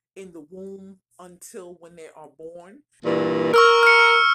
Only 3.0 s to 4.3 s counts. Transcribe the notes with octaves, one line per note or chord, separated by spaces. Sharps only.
G2 A#2 E3
A#4 C#6 E6 F6
F6 C#7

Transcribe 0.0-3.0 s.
in the womb until when they are born?